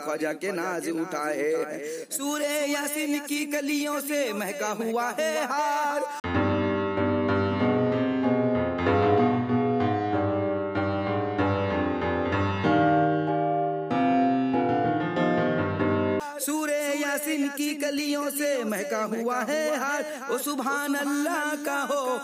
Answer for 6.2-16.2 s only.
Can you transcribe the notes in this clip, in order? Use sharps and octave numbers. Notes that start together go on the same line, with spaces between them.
F2
G2 B3 D#4 G4 D5
G2 B3 D#4 G4 D5
G2
C3
B2 G#4 C5 D#5 G#5
C3
B2 G#4 C5 D#5 G#5
F2
F2
G2 G#4 B4 F5
G#2
B2
B2 G#4 B4 F5
G#2
G2 D#4 G4 D5 G5
G2 D#4 G4 D5 G5
G#2
G2 D4 G4 B4 D5 G#5
F2
F2 D4 G4 B4 D5 G#5
F2
G2
D#3 G4 D5 F5 G#5
G4 D5 F5 G#5
C3 F4 B4 F5 G#5
D3 F4 B4 F5 G#5
D3
D#3
F3
F3 B3 D#4 G4 C5 D#5
D#3
G2
G2 B3 D#4 G4 C5 D#5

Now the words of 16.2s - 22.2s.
सूर्य यासिन की कलियों से महका हुआ है हार। ओ सुभान अल्लाह का हो